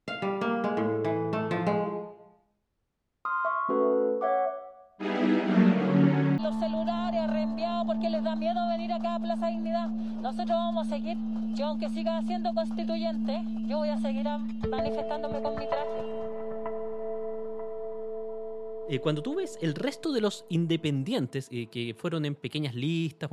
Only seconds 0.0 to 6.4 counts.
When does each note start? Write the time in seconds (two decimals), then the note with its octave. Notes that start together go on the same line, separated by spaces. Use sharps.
0.08 F5
0.22 G3
0.41 A#3
0.64 G#3
0.77 A2
1.04 E3
1.33 A3
1.51 F3
1.67 G#3
3.25 C6 D#6 F6
3.45 E5 C#6
3.69 A3 C#4 F#4 A4 B4
4.21 C#5 E5 F#5 D6
4.98 G3 B3 D#4 E4 G#4
5.43 F#3 G3 A3 A#3 D4 D#4
5.74 D3 F#3 C#4